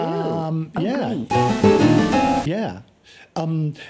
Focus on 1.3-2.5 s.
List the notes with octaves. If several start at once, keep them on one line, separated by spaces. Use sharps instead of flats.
B2 F#4 G#5
A3
G#3 C#4 D#4 G4 A4
A#2 D#3 D4 D#4 F4
F3 A3 D4
E2 C4 C#4 F5 G#5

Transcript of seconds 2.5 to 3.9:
yeah. Um,